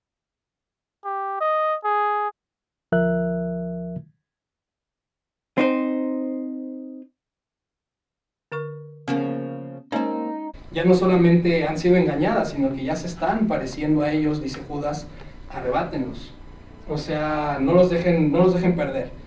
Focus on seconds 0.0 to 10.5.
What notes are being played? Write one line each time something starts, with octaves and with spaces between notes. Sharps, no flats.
G4
D#5
G#4
D2 F3 A#4 E5 F#6
C4 D#4 C5
D3 A#4 C#6
C#3 F3 A#3 B3 C#4 F#5
G#3 A#3 C4 C#4 D#4 C#5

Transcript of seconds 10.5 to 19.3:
ya no solamente han sido engañadas, sino que ya se están pareciendo a ellos, dice Judas, arrebátenlos. O sea, no los dejen, no los dejen perder.